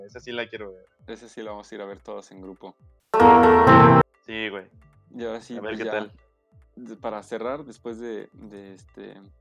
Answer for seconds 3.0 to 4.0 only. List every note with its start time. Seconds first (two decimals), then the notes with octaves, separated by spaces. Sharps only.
3.14 A3
3.20 E2 A#3
3.43 A3
3.66 C3 E3 A#3 C4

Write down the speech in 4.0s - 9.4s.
Sí, güey. Y ahora sí, a ver pues qué tal. Para cerrar, después de, de este